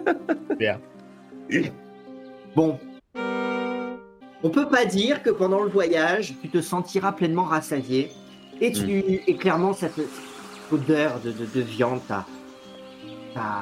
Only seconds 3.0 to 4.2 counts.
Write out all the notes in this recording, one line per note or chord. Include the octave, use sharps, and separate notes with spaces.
G3 B3 A#4